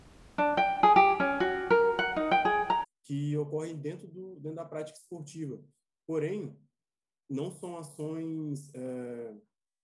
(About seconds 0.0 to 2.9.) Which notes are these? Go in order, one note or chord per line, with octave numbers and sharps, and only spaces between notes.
D4
G5
G#4
G4
C#4
F#4
A#4
F#5
D#4
G5
G#4
A#5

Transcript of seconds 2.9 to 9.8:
que ocorrem dentro do dentro da prática esportiva. Porém, não são ações é,